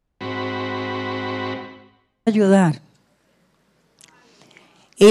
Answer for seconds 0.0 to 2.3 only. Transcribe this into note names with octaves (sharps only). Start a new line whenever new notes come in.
G#2 C4 F#4 B5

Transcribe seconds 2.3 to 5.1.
ayudar. Y